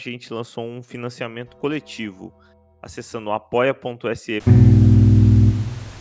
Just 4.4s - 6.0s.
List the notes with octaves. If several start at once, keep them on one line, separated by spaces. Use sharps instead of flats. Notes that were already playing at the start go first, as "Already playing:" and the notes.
B1 G#2 B2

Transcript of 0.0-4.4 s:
gente lançou um financiamento coletivo. Acessando apoia.se